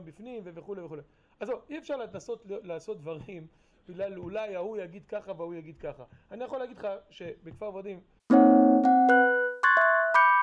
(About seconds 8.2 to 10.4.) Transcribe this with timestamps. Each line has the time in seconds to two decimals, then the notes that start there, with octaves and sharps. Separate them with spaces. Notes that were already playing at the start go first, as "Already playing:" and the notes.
8.30 A#3 C4 D#4 C#5 F#5
8.84 C4 F#5
9.09 B4 F#6
9.63 C6 C#6 F#6 G#6 A6
9.77 E5 F#6
10.14 B5 D6 G6 C#7